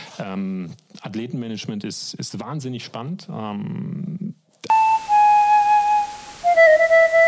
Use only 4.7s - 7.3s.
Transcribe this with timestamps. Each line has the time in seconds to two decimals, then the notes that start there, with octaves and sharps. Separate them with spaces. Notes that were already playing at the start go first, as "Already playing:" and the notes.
Already playing: A5
5.09 G#5
6.44 F5
6.56 E5
6.67 D#5
6.78 E5
6.90 E5
7.12 E5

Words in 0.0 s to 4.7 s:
ähm, Athletenmanagement ist, ist wahnsinnig spannend. Ähm,